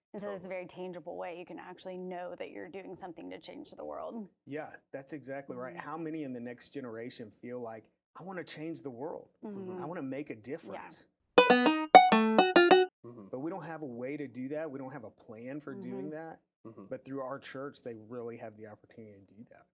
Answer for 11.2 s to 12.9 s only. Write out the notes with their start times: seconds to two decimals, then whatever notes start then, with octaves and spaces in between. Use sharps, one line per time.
11.38 B4
11.50 B3
11.66 D#4
11.95 F#5
12.12 A3
12.38 F#4
12.56 F4
12.71 F#4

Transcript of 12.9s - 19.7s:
Mhm. But we don't have a way to do that. We don't have a plan for doing Mhm. that. Mhm. But through our church, they really have the opportunity to do that.